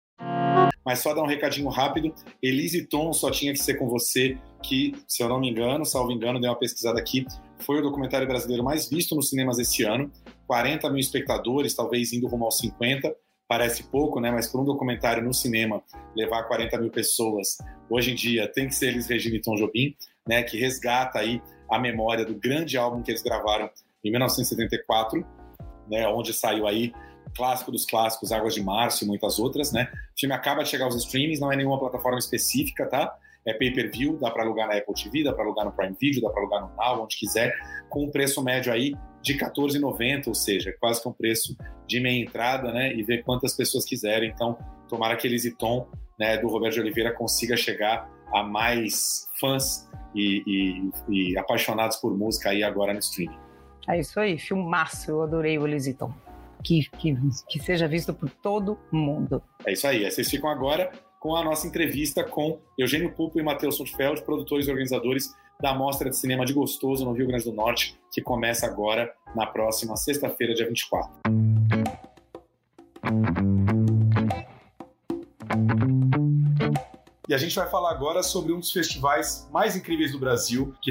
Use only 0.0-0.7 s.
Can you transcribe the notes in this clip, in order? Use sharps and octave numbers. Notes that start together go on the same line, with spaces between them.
C#3 F3 A#3
F#4